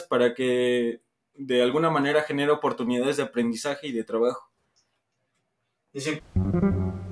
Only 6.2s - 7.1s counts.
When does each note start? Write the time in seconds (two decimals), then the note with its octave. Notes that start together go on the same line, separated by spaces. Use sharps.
6.36 F#2
6.45 G2
6.54 F3
6.62 G3
6.71 F#2